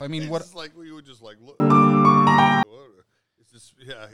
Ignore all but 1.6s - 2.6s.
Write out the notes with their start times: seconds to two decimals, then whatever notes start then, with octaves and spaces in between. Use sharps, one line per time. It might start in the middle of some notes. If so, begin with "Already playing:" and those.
Already playing: D3 G3 A#3 E6
1.70 D6
2.05 C#6
2.27 A#5
2.38 G5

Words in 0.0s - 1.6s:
I mean, It's what like we would just like look.